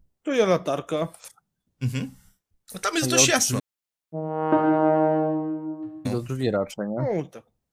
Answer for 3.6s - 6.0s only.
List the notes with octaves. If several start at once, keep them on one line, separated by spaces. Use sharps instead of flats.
D#3
D#4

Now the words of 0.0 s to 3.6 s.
Tu ja latarka. Mhm. No tam jest Ja dość jasno.